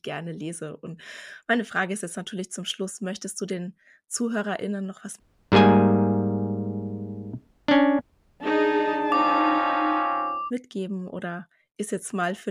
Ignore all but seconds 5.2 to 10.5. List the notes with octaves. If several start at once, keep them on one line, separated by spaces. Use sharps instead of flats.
G#2 G3 A#3 G#4 G#5
C#4 D4
D4 D#4 G#4 A5
F3 C4 C#4 D#4 D6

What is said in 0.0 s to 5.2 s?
gerne lese. Und meine Frage ist jetzt natürlich zum Schluss, möchtest du den ZuhörerInnen noch was